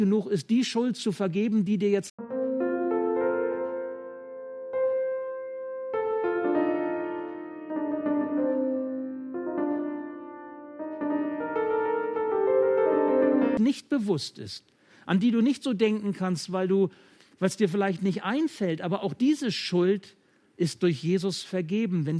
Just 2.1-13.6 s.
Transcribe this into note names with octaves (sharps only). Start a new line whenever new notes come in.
A#3
C4
F4
A4
C5
A#4
C5
C5
A4
F4
D4
D#4
D#4
D4
D#4
D4
D4
C4
F4
D#4
D4
D#4
D4
D#4
A#4
A4
A#4
A#4
A4
G4
C5
A#4
A4
D#4
D4
C4
D4
C4
A#3